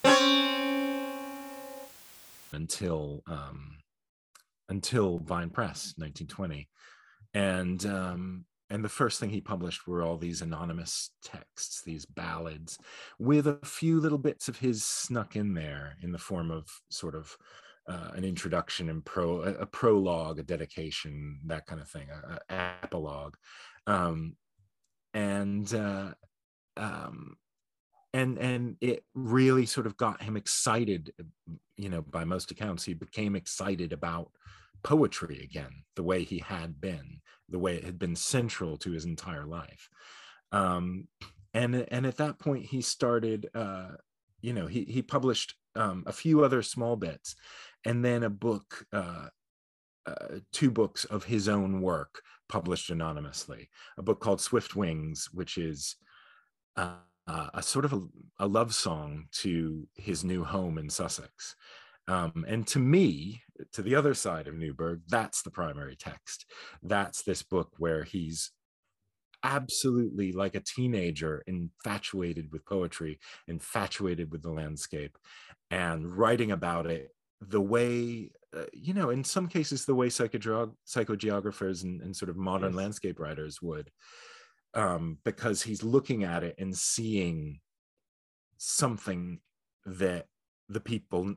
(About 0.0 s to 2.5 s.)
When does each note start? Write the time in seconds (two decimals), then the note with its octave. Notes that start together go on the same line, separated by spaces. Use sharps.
0.04 C4 C#4 C#5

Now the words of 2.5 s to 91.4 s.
until um, until Vine Press, 1920, and um, and the first thing he published were all these anonymous texts, these ballads, with a few little bits of his snuck in there in the form of sort of uh, an introduction and pro a, a, prologue, a dedication, that kind of thing, a, epilogue, um, and uh, um, and and it really sort of got him excited you know by most accounts. He became excited about poetry again the way he had been the way it had been central to his entire life. Um, and and at that point he started uh, you know he he published um, a few other small bits and then a book uh, uh, two books of his own work published anonymously. A book called swift wings which is uh, a sort of a, a, love song to his new home in Sussex. Um, and to me, to the other side of Neuburg, that's the primary text. That's this book where he's absolutely like a teenager, infatuated with poetry, infatuated with the landscape, and writing about it the way, uh, you know, in some cases, the way psychogeographers and, and sort of modern yes. landscape writers would um, because he's looking at it and seeing something that the people